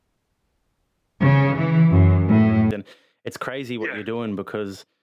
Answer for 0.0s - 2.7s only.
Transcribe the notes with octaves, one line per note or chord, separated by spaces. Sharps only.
C#3
E3
F#2
A2